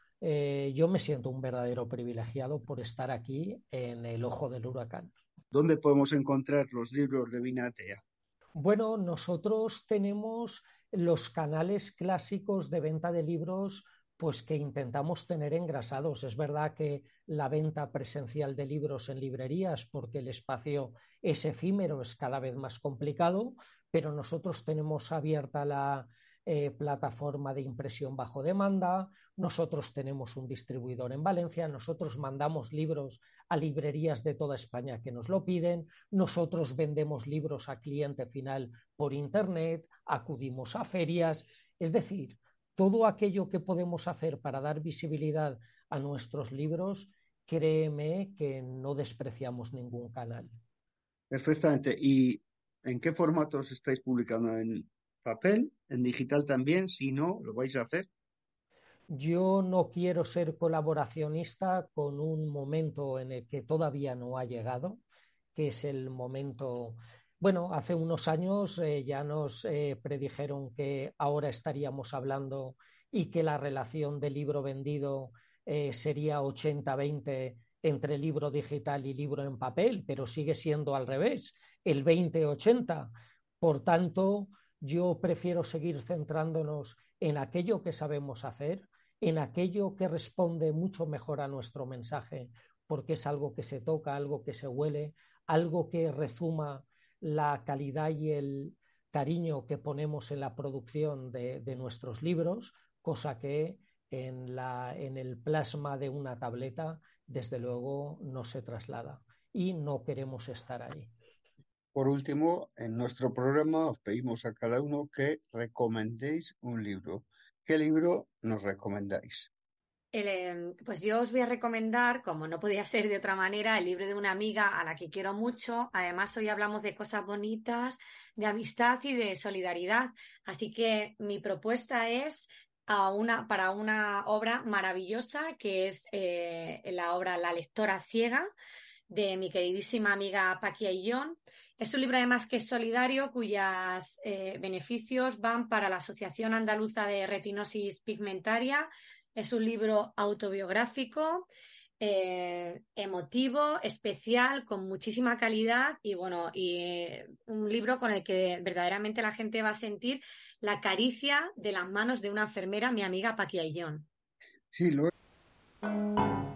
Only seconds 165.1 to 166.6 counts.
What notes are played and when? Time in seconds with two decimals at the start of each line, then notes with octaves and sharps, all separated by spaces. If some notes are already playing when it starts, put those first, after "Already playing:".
165.83 G#3 D4 E4
166.17 G#1 C#3 G3 B3 A5 B5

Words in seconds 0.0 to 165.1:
eh, yo me siento un verdadero privilegiado por estar aquí en el ojo del huracán. ¿Dónde podemos encontrar los libros de Vinatea? Bueno, nosotros tenemos los canales clásicos de venta de libros pues que intentamos tener engrasados. Es verdad que la venta presencial de libros en librerías, porque el espacio es efímero, es cada vez más complicado, pero nosotros tenemos abierta la eh, plataforma de impresión bajo demanda, nosotros tenemos un distribuidor en Valencia, nosotros mandamos libros a librerías de toda España que nos lo piden, nosotros vendemos libros a cliente final por Internet, acudimos a ferias, es decir, todo aquello que podemos hacer para dar visibilidad a nuestros libros, créeme que no despreciamos ningún canal. Perfectamente. ¿Y en qué formatos estáis publicando? ¿En papel? ¿En digital también? Si no, ¿lo vais a hacer? Yo no quiero ser colaboracionista con un momento en el que todavía no ha llegado, que es el momento bueno, hace unos años eh, ya nos eh, predijeron que ahora estaríamos hablando y que la relación de libro vendido eh, sería 80-20 entre libro digital y libro en papel, pero sigue siendo al revés, el 20-80. Por tanto, yo prefiero seguir centrándonos en aquello que sabemos hacer, en aquello que responde mucho mejor a nuestro mensaje, porque es algo que se toca, algo que se huele, algo que rezuma la calidad y el cariño que ponemos en la producción de, de nuestros libros, cosa que en, la, en el plasma de una tableta, desde luego, no se traslada y no queremos estar ahí. Por último, en nuestro programa os pedimos a cada uno que recomendéis un libro. ¿Qué libro nos recomendáis? Em, pues yo os voy a recomendar, como no podía ser de otra manera, el libro de una amiga a la que quiero mucho. Además, hoy hablamos de cosas bonitas, de amistad y de solidaridad. Así que mi propuesta es a una, para una obra maravillosa que es eh, la obra La lectora ciega de mi queridísima amiga Paqui Aillón. Es un libro además que es solidario, cuyos eh, beneficios van para la Asociación Andaluza de Retinosis Pigmentaria, es un libro autobiográfico, eh, emotivo, especial, con muchísima calidad y bueno, y eh, un libro con el que verdaderamente la gente va a sentir la caricia de las manos de una enfermera, mi amiga Paqui Aillón. Sí, lo